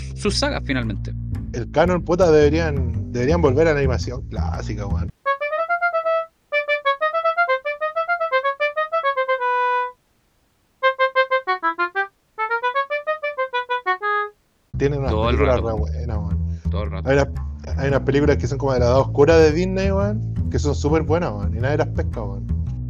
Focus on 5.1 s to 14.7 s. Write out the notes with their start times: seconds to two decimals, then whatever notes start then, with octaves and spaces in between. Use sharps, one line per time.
5.26 C#5
5.41 D5
5.52 D#5
5.58 E5
5.69 F5
5.82 F5
5.94 E5
6.05 E5
6.53 D5
6.69 D5
6.86 C#5
7.02 D#5
7.14 E5
7.24 E5
7.37 F5
7.49 C5
7.65 D5
7.81 D#5
7.96 E5
8.08 F5
8.20 E5
8.32 C5
8.44 C#5
8.61 D5
8.77 D#5
8.93 E5
9.04 C#5
9.17 C5
9.28 C5
9.40 B4
10.83 C5
10.99 C5
11.16 C5
11.31 C5
11.48 F#4
11.63 E4
11.79 F4
11.96 G4
12.39 A4
12.50 A#4
12.63 B4
12.75 C#5
12.91 D5
13.07 D#5
13.23 D5
13.38 C5
13.54 B4
13.70 B4
13.87 F#4
14.02 G#4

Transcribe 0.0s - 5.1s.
sus sagas finalmente. El canon, puta, deberían, deberían volver a la animación clásica, weón.